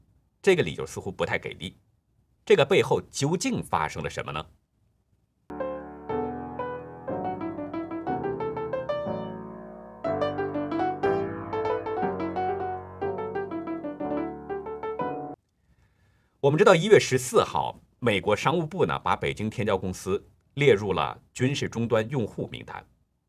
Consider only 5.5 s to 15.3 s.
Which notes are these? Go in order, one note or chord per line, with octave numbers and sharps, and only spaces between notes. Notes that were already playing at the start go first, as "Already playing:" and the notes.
Already playing: D2 D3 F#3
C5
E1 E2 D3 A4
B4
A1 G2 D3 F#3 C5
F#4
E4
D4
E4
E4
E1 D2 C3 E3 F#4
G4
A4
A4
C5
D5
A1 A2 F#3
G1 G2 D3 E5
D5
G4
D4
E4
F#4
A1 G2 E3 G4
A4
A4
B4
A4
F#4
F#1 F#2 F#3 G4
E4
F#4
G4
F#4
G1 G2 F#3 G4
A4
G4
E4
E4
D4
D2 D3 F#3 D4
D4
E4
G4
A4
A4
F#1 F#2 D3 B4